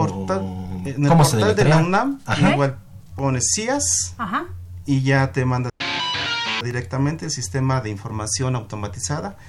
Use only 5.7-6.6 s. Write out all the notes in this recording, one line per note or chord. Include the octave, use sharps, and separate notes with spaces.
C#3 F3
B5
C#2 G2
A#4
A2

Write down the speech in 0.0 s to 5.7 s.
en el ¿cómo portal de la UNAM, igual pones CIAS. Ajá y ya te manda